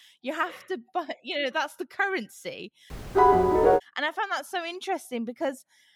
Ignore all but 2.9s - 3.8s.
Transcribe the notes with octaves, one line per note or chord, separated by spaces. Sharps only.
G4 G#4 F#5 B5
F#2
D#4 A4
G#4 A#4 C#5 F#5